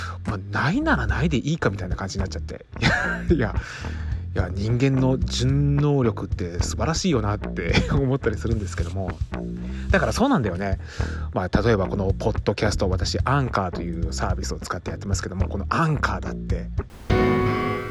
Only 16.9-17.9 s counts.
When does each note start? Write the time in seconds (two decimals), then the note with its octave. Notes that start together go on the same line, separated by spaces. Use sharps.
17.10 G#1 F#2 A2 B3 F#4
17.46 G#2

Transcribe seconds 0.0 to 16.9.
まあ、ないならないでいいかみたいな感じになっちゃって、いや、いや人間の順能力って素晴らしいよなって 思ったりするんですけども。だからそうなんだよね。まあ例えばこのポッドキャスト私アンカーというサービスを使ってやってますけどもこのアンカーだって